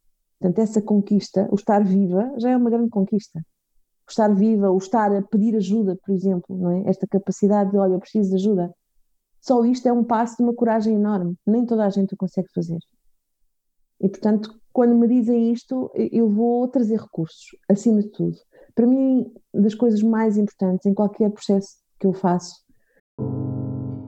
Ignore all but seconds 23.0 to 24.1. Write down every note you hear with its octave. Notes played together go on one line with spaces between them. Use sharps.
F1 G#2